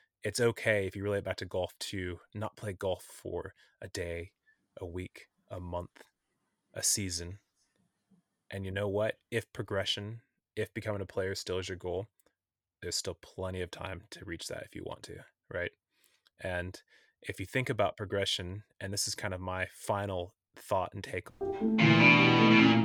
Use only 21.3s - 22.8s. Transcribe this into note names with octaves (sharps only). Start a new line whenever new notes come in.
G4
A3
A#2 E3
B2 D4
G4
A3
B2
A#2 C#4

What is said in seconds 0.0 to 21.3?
it's okay if you relate back to golf to not play golf for a day, a week, a month, a season. And you know what? If progression, if becoming a player still is your goal, there's still plenty of time to reach that if you want to, right? And if you think about progression, and this is kind of my final thought and take